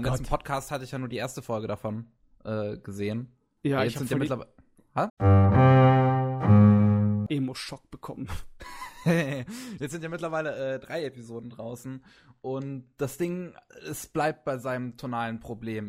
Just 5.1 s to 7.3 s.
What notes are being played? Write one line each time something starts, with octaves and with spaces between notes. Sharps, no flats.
G2
C3
G#2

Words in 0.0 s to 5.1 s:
letzten Podcast hatte ich ja nur die erste Folge davon äh, gesehen. Ja, Jetzt ich habe sind ja mittlerweile. Ha?